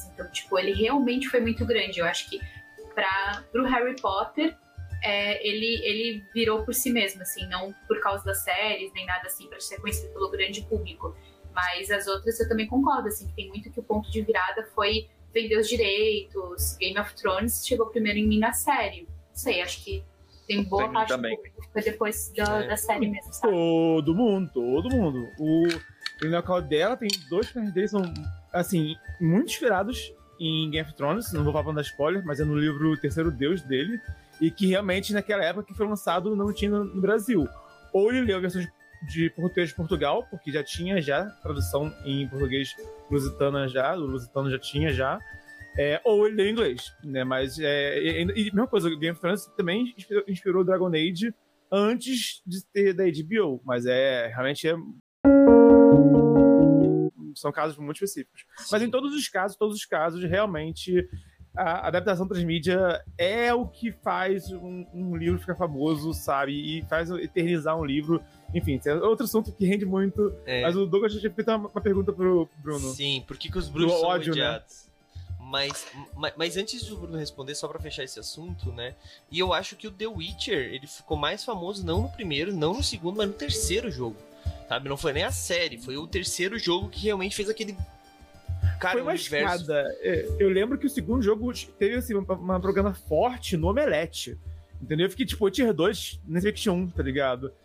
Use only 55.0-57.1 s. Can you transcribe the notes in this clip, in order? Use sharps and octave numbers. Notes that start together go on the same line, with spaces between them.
C#4
A#3
C#4
D3
A#3
C#4
D#3
F#4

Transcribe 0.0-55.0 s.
Então, tipo, ele realmente foi muito grande. Eu acho que para o Harry Potter, é, ele, ele virou por si mesmo, assim, não por causa das séries, nem nada assim, para ser conhecido pelo grande público. Mas as outras eu também concordo, assim, que tem muito que o ponto de virada foi vender os direitos. Game of Thrones chegou primeiro em mim na série. Não sei, acho que tem boa parte também. do foi depois da, é. da série mesmo, sabe? Todo mundo, todo mundo. O e no local dela tem dois personagens dele são, assim, muito inspirados em Game of Thrones, não vou falar da spoiler, mas é no livro Terceiro Deus dele, e que realmente naquela época que foi lançado não tinha no Brasil. Ou ele leu versão de português de Portugal, porque já tinha já tradução em português lusitana já, o lusitano já tinha já, é, ou ele leu em inglês, né, mas é, e, e, mesma coisa, Game of Thrones também inspirou, inspirou Dragon Age antes de ter da HBO, mas é realmente é,